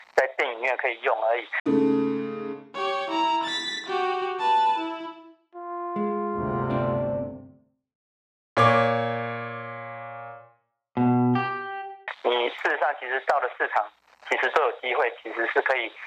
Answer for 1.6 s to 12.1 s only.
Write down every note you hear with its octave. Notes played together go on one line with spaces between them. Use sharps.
G#2 C#3 A3
G4 C#5
E4 A#5
A6 B6
F#4 G4
B4 A5
E4
F4
G#3
G1 D2 C3
C4 D4
A#2 C#5 D6
B2
G4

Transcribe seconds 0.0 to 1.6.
在电影院可以用而已，